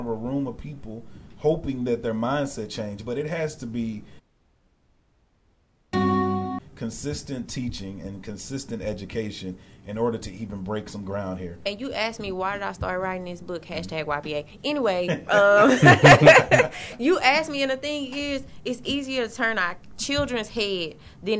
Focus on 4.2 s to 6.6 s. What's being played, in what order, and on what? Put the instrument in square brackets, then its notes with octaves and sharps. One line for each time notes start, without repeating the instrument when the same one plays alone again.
[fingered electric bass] G2 G3 C4 [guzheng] F#4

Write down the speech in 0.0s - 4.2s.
of a room of people, hoping that their mindset change. But it has to be